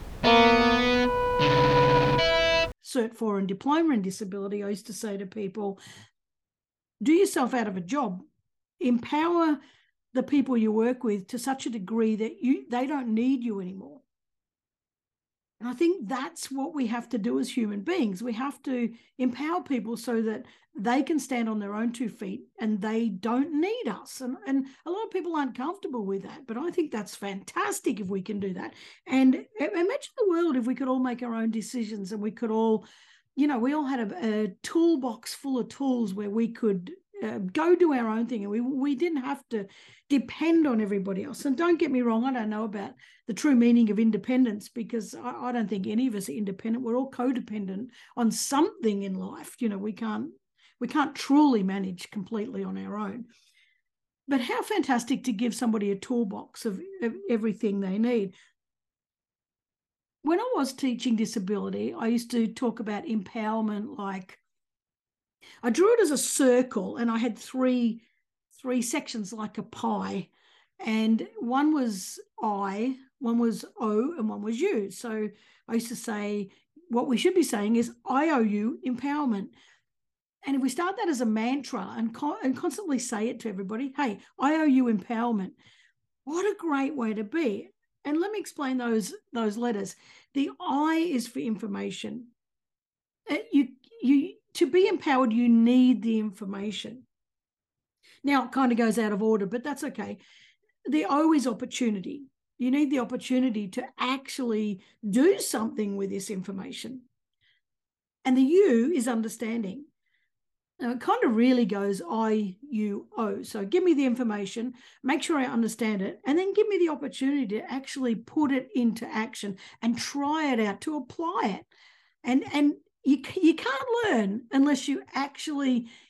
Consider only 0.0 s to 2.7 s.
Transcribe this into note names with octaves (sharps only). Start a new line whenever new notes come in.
A#3 B3
B4
C2 D3
E4